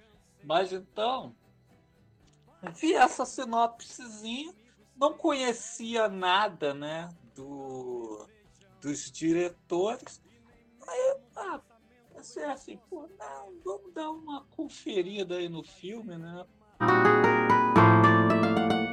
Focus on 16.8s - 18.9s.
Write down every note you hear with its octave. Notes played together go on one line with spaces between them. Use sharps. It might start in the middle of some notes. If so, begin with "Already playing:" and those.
Already playing: A#2 G3 C4 D#4
F#4
G#4
A#4
B4
A2 F3 A#3 C5
D5
E5
F5
F#5
F#5